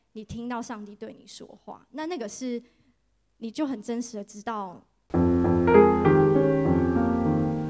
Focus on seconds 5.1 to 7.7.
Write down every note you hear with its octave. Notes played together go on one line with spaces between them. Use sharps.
F2
F2
A#4
G#3 G#4
D#3 G4
C#4
F2
A#3
D#3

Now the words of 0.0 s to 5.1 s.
你听到上帝对你说话，那那个是你就很真实的知道，